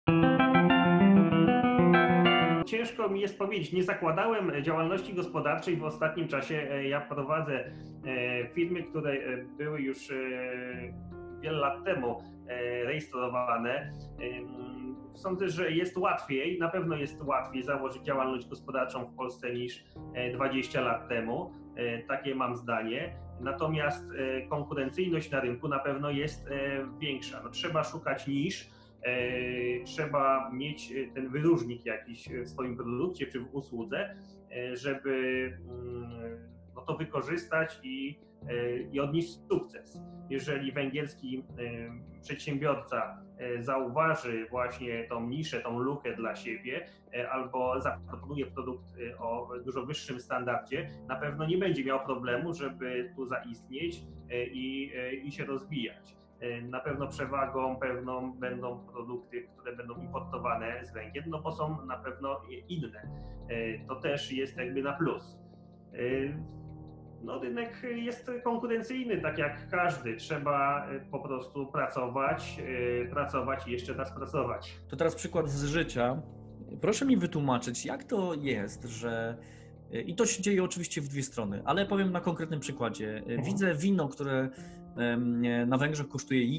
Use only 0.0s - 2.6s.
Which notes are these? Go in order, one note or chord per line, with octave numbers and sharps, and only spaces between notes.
E3
C4
C4 E5 G5
F3 E5 G5
C4 F5 A5
F3
G3
E3
E3
B3
B3
F3
B3 E5 G5
F3
B3 D5 F5
E3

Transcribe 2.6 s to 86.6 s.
ciężko mi jest powiedzieć. Nie zakładałem działalności gospodarczej w ostatnim czasie. E, Ja prowadzę e, firmy, które e, były już wiele lat temu rejestrowane. Sądzę, że jest łatwiej, na pewno jest łatwiej założyć działalność gospodarczą w Polsce niż e, 20 lat temu. Takie mam zdanie. Natomiast konkurencyjność na rynku na pewno jest większa. No, trzeba szukać e, trzeba mieć e, ten wyróżnik jakiś w swoim produkcie czy w usłudze, e, żeby mm, no to wykorzystać i, e, i odnieść sukces. Jeżeli węgierski e, przedsiębiorca e, zauważy właśnie tą niszę, tą lukę dla siebie, e, albo zaproponuje produkt e, o dużo wyższym standardzie, na pewno nie będzie miał problemu, żeby tu zaistnieć e, i, e, i się rozwijać. E, Na pewno przewagą pewną będą produkty, które będą importowane z Węgier, no bo są na pewno inne. E, To też jest jakby na plus. E, No, rynek jest konkurencyjny, tak jak każdy. Trzeba po prostu pracować, pracować i jeszcze raz pracować. To teraz przykład z życia. Proszę mi wytłumaczyć, jak to jest, że. I to się dzieje oczywiście w dwie strony, ale powiem na konkretnym przykładzie. Widzę wino, które na Węgrzech kosztuje